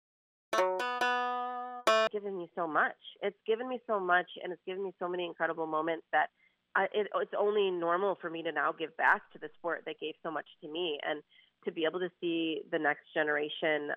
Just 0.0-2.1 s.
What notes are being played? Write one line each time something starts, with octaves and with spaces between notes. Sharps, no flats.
A3
F#3
B3
B3
A3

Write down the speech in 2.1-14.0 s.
given me so much. It's given me so much, and it's given me so many incredible moments that I, it, it's only normal for me to now give back to the sport that gave so much to me, and to be able to see the next generation